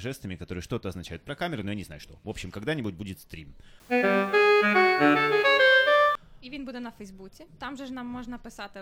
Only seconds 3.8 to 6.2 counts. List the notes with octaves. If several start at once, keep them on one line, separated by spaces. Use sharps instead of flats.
B3
G3
G#4
G#3
F#4
D3
A4
G#4
C#5
C5
D5